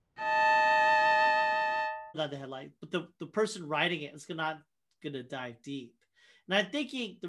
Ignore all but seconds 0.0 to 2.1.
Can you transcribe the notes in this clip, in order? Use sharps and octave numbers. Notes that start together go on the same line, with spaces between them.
D#5 A5